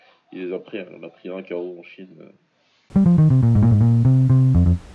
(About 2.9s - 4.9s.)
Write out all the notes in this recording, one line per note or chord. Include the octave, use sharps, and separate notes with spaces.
G3
F3
D#3
C3
A#2
G#2
A#2
G#2
A#2
C3
C3
F2
F2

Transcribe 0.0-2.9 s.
il les a pris. On a pris un KO en Chine.